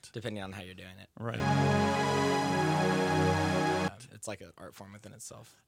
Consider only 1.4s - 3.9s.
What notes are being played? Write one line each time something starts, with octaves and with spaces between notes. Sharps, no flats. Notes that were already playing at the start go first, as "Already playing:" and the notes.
Already playing: F#2 C#3 G#3 G#5
B5
F#2 D#3 F#3 G#5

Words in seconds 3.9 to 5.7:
Um, it's like an art form within itself.